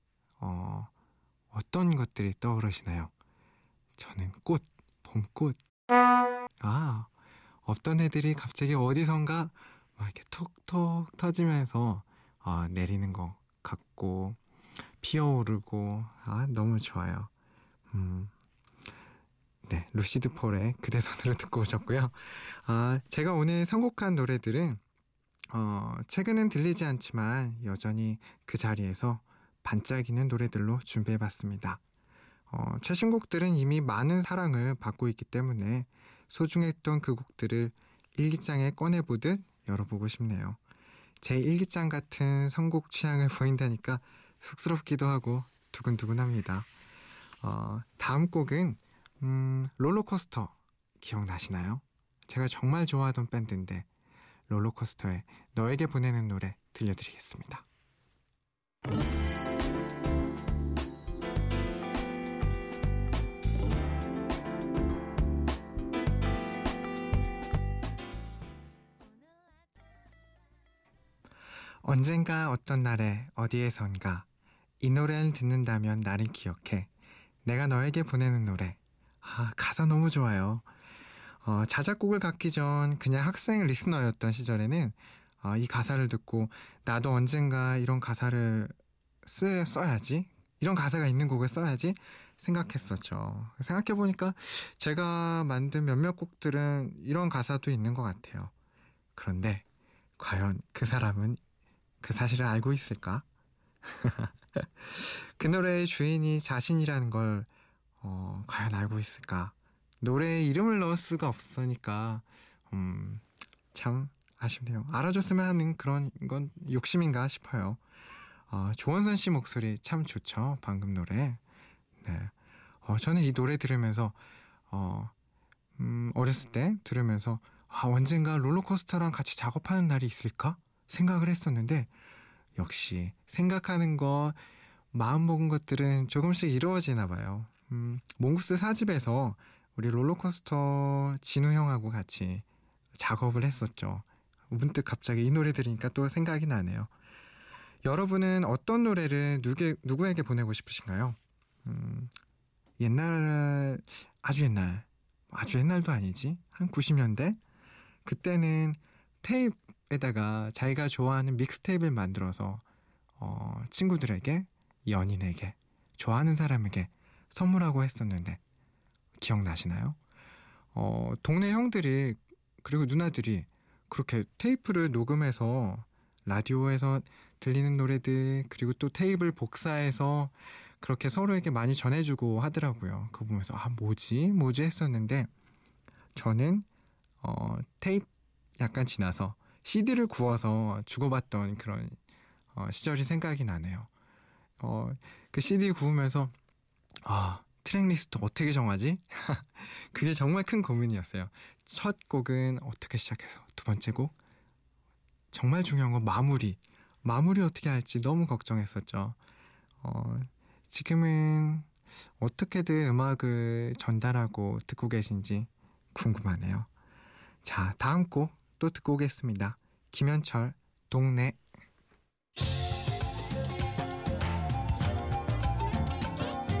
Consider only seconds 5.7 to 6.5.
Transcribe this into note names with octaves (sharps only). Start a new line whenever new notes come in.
B3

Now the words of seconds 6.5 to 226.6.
아, 어떤 애들이 갑자기 어디선가 막 이렇게 톡톡 터지면서 어, 내리는 것 같고, 피어오르고, 아, 너무 좋아요. 음, 네, 루시드 폴의 그대 손으로 듣고 오셨고요. 아, 제가 오늘 선곡한 노래들은 어, 최근엔 들리지 않지만 여전히 그 자리에서 반짝이는 노래들로 준비해봤습니다. 어, 최신 곡들은 이미 많은 사랑을 받고 있기 때문에 소중했던 그 곡들을 일기장에 꺼내보듯 열어보고 싶네요. 제 일기장 같은 선곡 취향을 보인다니까 쑥스럽기도 하고 두근두근합니다. 어, 다음 곡은 음, 롤러코스터 기억나시나요? 제가 정말 좋아하던 밴드인데 롤러코스터에 너에게 보내는 노래 들려드리겠습니다. 언젠가 어떤 날에 어디에선가 이 노래를 듣는다면 나를 기억해. 내가 너에게 보내는 노래. 아, 가사 너무 좋아요. 어, 자작곡을 갖기 전 그냥 학생 listener였던 시절에는 어, 이 가사를 듣고 나도 언젠가 이런 가사를 쓰, 써야지. 이런 가사가 있는 곡을 써야지 생각했었죠. 생각해 보니까 제가 만든 몇몇 곡들은 이런 가사도 있는 것 같아요. 그런데 과연 그 사람은 그 사실을 알고 있을까? 그 노래의 주인이 자신이라는 걸 어, 과연 알고 있을까? 노래에 이름을 넣을 수가 없으니까 음, 참 아쉽네요. 알아줬으면 하는 그런 건 욕심인가 싶어요. 어, 조원선 씨 목소리 참 좋죠. 방금 노래. 네. 어, 저는 이 노래 들으면서 어, 음, 어렸을 때 들으면서 아, 언젠가 롤러코스터랑 같이 작업하는 날이 있을까 생각을 했었는데 역시 생각하는 거 마음 먹은 것들은 조금씩 이루어지나 봐요. 음, 몽구스 사집에서 우리 롤러코스터 진우 형하고 같이 작업을 했었죠. 문득 갑자기 이 노래 들으니까 또 생각이 나네요. 여러분은 어떤 노래를 누구, 누구에게 보내고 싶으신가요? 음, 옛날, 아주 옛날, 아주 옛날도 아니지. 한 90년대? 그때는 테이프에다가 자기가 좋아하는 믹스테이프를 만들어서, 어, 친구들에게, 연인에게, 좋아하는 사람에게 선물하고 했었는데 기억나시나요? 어, 동네 형들이 그리고 누나들이 그렇게 테이프를 녹음해서 라디오에서 들리는 노래들 그리고 또 테이블 복사해서 그렇게 서로에게 많이 전해주고 하더라고요. 그거 보면서 아 뭐지 뭐지 했었는데 저는 어, 테이프 약간 지나서 CD를 구워서 주고받던 그런 어, 시절이 생각이 나네요. 어, 그 CD 구우면서 아, track list 어떻게 정하지? 그게 정말 큰 고민이었어요. 첫 곡은 어떻게 시작해서 두 번째 곡 정말 중요한 건 마무리. 마무리 어떻게 할지 너무 걱정했었죠. 어, 지금은 어떻게든 음악을 전달하고 듣고 계신지 궁금하네요. 자, 다음 곡 또 듣고 오겠습니다. 김현철, 동네.